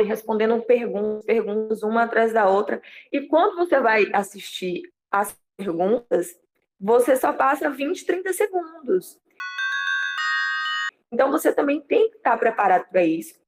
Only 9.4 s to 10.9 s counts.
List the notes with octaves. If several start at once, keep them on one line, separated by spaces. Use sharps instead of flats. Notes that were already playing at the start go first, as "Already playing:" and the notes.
Already playing: C#6 F#6 B6
G6
G#6
G6
G#6
D#6 F#6 A#6
F#7